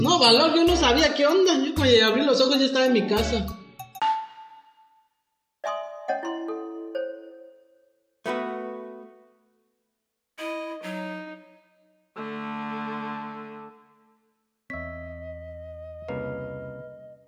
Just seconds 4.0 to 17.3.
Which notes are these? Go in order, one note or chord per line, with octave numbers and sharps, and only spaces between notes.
A5
D5 E5 G#5 C6 D#6
C#4 C#5 D#5 F#5
E4 C6
A4
C5 C#5
A3 B3 F#4 B4
E4 D#5
F#3 D#4
D3 A3
E2 C4 C#5 D#5 E5 B6
C2 C#3 A#3 B4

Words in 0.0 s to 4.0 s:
No, valor, yo no sabía qué onda. Yo cuando abrí los ojos ya estaba en mi casa.